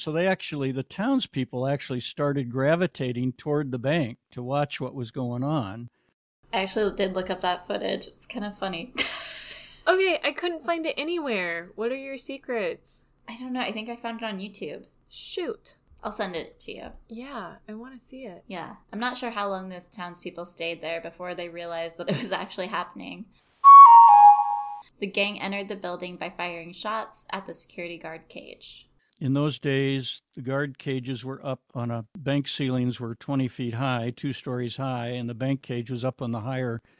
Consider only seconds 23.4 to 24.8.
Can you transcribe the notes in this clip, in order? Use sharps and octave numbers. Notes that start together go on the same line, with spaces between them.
C#6
A#5
G#5